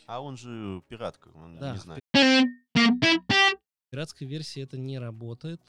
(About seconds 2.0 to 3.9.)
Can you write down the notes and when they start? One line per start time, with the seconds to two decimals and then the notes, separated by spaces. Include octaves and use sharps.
2.15 C#4
2.22 C4
2.76 A#3
3.03 E4
3.31 G4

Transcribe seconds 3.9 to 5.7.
пиратской версии это не работает.